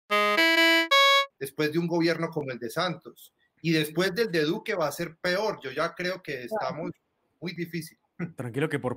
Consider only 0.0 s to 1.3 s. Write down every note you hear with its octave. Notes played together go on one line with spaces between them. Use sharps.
G#3
E4
E4
C#5